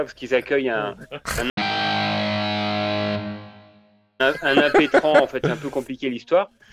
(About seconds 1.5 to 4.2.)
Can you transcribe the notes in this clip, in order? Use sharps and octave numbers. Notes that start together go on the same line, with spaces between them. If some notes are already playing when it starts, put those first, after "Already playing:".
G#2 G5